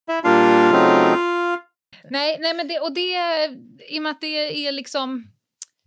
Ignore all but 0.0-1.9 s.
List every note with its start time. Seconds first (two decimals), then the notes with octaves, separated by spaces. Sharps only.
0.08 E4 E5
0.24 A#2 G3 A#3 D4 F4 F5
0.71 C#3 F#3 A3 C4 D#4